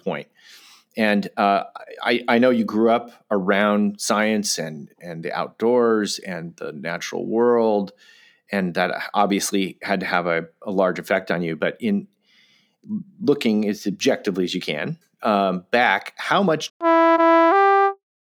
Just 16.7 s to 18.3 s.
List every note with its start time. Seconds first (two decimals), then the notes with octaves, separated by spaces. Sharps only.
16.83 E4
17.18 E4
17.52 G4